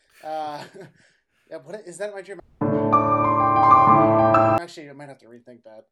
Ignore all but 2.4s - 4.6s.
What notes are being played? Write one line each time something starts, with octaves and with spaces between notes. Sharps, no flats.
A2 A3 D4
D6
C6
G5
G5
C6
D6
A2 A3 E4
G5
E6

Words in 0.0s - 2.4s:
Uh, yeah, what is that my dream?